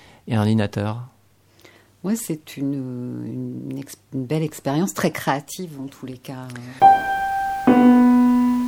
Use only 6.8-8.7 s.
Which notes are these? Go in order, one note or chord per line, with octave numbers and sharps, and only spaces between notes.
G5
B3